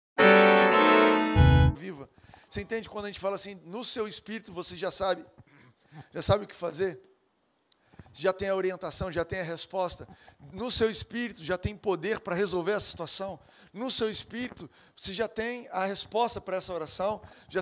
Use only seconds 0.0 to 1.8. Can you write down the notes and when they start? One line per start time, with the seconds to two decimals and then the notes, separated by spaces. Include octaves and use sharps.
0.19 F#3 G3 B3 C#4 A4 F#5 G5
0.72 A3 D#4 A#4 C5 E5
1.36 F#1 D#2 C3 B4 G#5